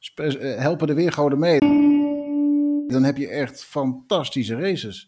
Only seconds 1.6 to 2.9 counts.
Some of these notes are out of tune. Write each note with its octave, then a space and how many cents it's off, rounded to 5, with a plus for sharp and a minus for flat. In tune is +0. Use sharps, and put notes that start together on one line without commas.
D4 -20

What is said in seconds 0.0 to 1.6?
helpen de weergoden mee.